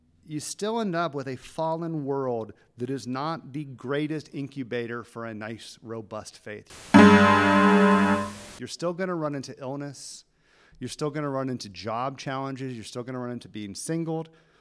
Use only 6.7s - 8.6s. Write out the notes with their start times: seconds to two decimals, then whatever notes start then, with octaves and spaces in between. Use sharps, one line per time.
6.94 G2 G#3